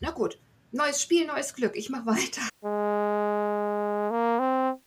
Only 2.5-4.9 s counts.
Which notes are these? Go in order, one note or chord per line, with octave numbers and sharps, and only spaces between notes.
G#3
A#3
C4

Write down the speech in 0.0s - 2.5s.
Na gut, neues Spiel, neues Glück. Ich mache weiter.